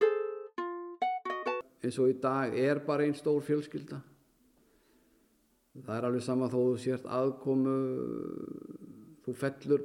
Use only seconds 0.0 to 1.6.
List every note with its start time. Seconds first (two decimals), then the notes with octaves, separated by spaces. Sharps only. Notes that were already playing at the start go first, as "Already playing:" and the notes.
0.01 G#4 A4 C5
0.58 F4
1.02 F#5
1.25 F#4 D#5
1.46 F#4 B4 A5